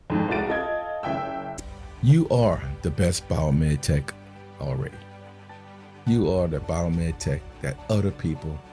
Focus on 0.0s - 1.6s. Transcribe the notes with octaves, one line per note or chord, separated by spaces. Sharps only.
F2 G#2
C2 G#3 F#4 A6 D7
F4 A4 D#5 G#6
F#1 E5 G5 E6